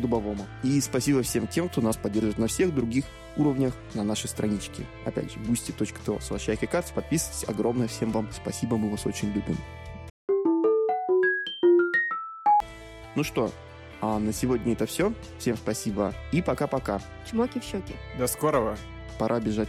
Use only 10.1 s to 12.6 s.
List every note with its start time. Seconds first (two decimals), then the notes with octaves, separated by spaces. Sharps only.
10.29 G4
10.45 E4
10.64 A4
10.89 F#5
11.09 F#4
11.23 G#6
11.47 G7
11.63 F4
11.79 F6
11.94 A#6
12.11 E6
12.46 G#5